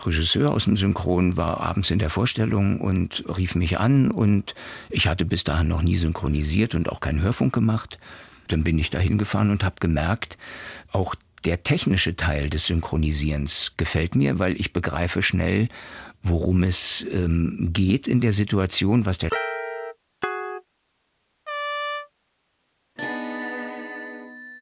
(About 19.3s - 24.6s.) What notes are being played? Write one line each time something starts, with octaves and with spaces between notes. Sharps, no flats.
A4 A#4 E5 G5
F#4 G#4
D5
B3 D4 D#4 G#4 A6